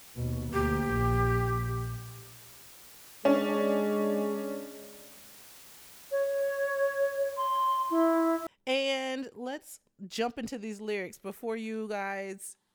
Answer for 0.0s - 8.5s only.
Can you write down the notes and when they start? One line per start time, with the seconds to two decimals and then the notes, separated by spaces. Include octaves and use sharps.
0.16 D#2 B2
0.53 D2 A#3 G4
0.86 A#1
3.25 G#3 C#4 D4
6.11 C#5
7.37 C6
7.91 E4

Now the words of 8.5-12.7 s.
And let's jump into these lyrics before you guys